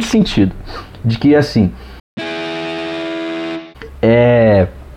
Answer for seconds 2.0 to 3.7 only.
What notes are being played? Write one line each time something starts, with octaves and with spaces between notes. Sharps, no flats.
E4 G#4